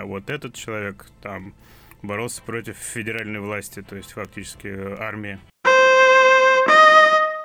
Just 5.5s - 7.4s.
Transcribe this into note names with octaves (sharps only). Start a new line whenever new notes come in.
C5
D#5